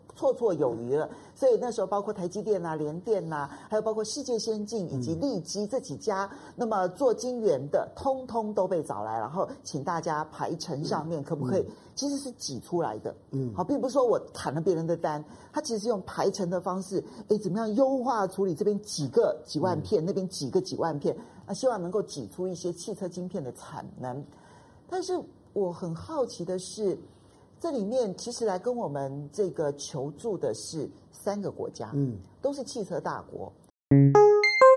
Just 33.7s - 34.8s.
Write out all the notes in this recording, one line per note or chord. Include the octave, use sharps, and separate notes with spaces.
C#3
G#4
C7
C5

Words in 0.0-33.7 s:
绰绰有余了，所以那时候包括台积电呐、啊、联电呐、啊，还有包括世界先进以及力积这几家，那么做晶圆的，通通都被找来，然后请大家排程上面可不可以？其实是挤出来的，嗯，好，并不是说我砍了别人的单，他其实是用排程的方式，哎，怎么样优化处理这边几个几万片，那边几个几万片，那希望能够挤出一些汽车晶片的产能。但是我很好奇的是。这里面其实来跟我们这个求助的是三个国家，嗯，都是汽车大国，